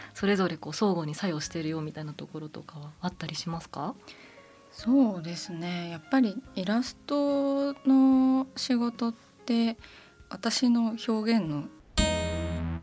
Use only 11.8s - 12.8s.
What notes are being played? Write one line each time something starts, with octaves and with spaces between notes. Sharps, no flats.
E2 F3 G#3 D#4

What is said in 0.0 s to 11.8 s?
それぞれこう相互に作用してるよみたいなところとかはあったりしますか？そうですね。やっぱりイラストの仕事って私の表現の